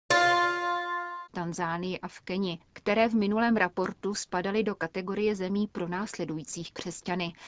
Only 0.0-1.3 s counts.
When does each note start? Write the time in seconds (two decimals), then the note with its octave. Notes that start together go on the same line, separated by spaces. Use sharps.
0.10 F4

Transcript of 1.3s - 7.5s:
Tanzánii a v Keni, které v minulém raportu spadaly do kategorie zemí pro následujících křesťany,